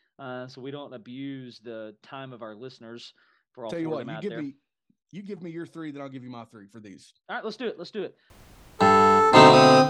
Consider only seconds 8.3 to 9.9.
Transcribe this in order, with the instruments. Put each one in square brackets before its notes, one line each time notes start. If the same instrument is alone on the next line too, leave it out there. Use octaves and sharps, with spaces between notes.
[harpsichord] G2 [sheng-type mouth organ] A4
[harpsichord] B2 D3 A3 [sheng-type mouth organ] C4 D#4 C6
[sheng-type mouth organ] C4 D#6